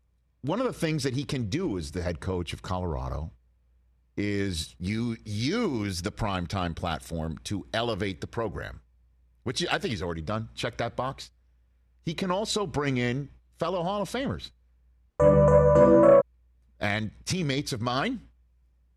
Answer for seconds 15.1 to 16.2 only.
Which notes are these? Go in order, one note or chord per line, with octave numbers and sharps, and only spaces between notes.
D2 D3 G3 B4 D5
B4 D5
C#3 G3 B3 E4 B4 D5
C#5 E5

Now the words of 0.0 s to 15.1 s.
one of the things that he can do as the head coach of Colorado is you use the primetime platform to elevate the program, which I think he's already done. Check that box. He can also bring in fellow Hall of Famers